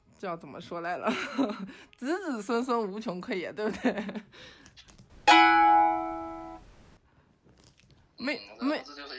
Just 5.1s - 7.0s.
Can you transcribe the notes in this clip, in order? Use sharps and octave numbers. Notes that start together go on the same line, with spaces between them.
E4 F#5 G#5